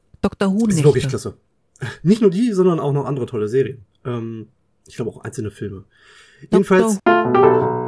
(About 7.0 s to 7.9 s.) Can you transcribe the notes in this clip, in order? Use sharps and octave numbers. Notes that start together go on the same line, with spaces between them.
A3 F4
B2
G4
B1 A4
B1